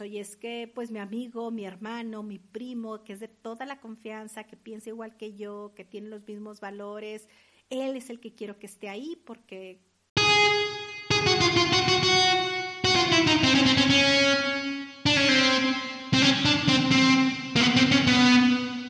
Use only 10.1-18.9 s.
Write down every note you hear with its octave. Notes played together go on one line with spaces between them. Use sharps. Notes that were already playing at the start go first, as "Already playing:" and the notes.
G#4
G#4
F#4
F4
F4
F#4
F#4
F#4
F#4
F4
E4
D#4
C4
C#4
C4
C#4
C#4
D4
C#4
C4
C4
C#4
D4
C4
C4
A#3
B3
C4
C#4
B3